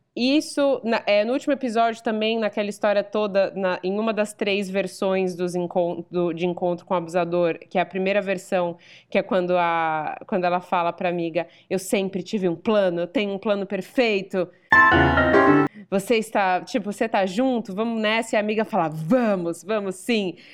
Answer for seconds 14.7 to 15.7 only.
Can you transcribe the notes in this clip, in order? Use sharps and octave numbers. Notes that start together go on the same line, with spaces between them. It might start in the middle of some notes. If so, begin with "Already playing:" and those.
E4 A5 C6
E2 C#3 F4 F#5
C4 D#5 F6
C#4 E4 G4 C6
D3 A4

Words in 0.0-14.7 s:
isso, na, é, no último episódio também, naquela história toda, na, em uma das três versões dos do, de encontro com o abusador, que é a primeira versão, que é quando, a, quando ela fala pra amiga, eu sempre tive um plano, eu tenho um plano perfeito,